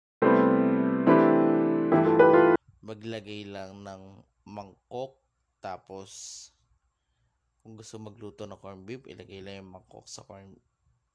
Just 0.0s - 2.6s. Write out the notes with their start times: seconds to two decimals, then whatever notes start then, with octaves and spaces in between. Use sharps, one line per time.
0.22 C3 G3 A3 B3 C4 E4 B4
1.06 E3 A3 C4 D4 E4 G4 B4
1.91 G2 E3 A3 E4 G4
2.05 F4 A4
2.19 G4 B4
2.33 F4 A4